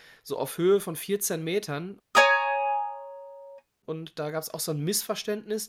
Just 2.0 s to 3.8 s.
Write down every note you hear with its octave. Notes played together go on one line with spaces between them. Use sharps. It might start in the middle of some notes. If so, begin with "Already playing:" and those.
C#5 G#5 A#5 D#6